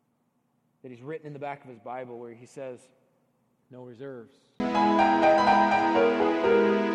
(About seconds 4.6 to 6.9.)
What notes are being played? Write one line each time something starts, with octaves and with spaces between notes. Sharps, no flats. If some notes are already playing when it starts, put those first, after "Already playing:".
Already playing: G#3 B3 E4
G#5 B5
G5 A#5
D#5 G5
B5
G5 A#5
G5 A#5
A#4 C#5
G#4 B4
G4 A#4